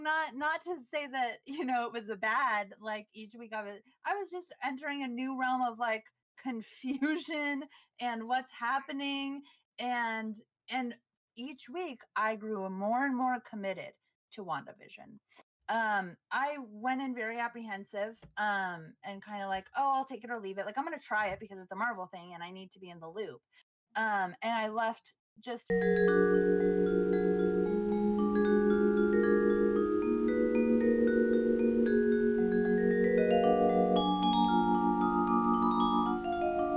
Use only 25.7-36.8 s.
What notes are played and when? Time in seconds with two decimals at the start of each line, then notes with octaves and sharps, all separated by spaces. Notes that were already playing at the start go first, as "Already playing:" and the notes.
Already playing: F#3 A#4
25.81 F#3 G#4
25.96 G#4
26.08 D4 F#4
26.34 D4
26.60 F#3
26.86 F4
27.13 F#3 G#4
27.39 F4
27.66 G#3
27.92 G#3
28.19 D4
28.35 G#4
28.45 G#3 F#4
28.70 F4
28.97 F4
29.13 A#4
29.23 D4 G#4
29.50 F4
29.76 D#4
30.02 A#3
30.28 F#4 B4
30.55 A#3
30.80 A#3 A#4
31.07 F#4
31.33 F#4
31.59 A#3
31.86 F#4 G#4
32.12 F#4
32.38 F#3
32.52 G#4
32.65 F#3 G#4
32.78 A#4
32.91 F#3 A#4
33.04 B4
33.18 F#4 D#5
33.31 F5
33.44 D4 F#5
33.69 F#3
33.96 D4 G#5
34.23 A#3 G#5
34.33 A#5
34.44 F4 G#5
34.75 D4
35.01 F4 D#6
35.27 A#3 D6
35.44 D#6
35.54 D4 D6
35.62 B5
35.71 A#5
35.80 D4 G#5
36.06 F4 F#5
36.24 F5
36.33 F4
36.41 D#5
36.59 D4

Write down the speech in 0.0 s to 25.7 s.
not not to say that you know it was a bad like each week of it i was just entering a new realm of like confusion and what's happening and and each week i grew more and more committed to wandavision. Um i went in very apprehensive um and kind of like oh i'll take it or leave it. Like i'm gonna try it because it's a marvel thing and i need to be in the loop. Um and i left just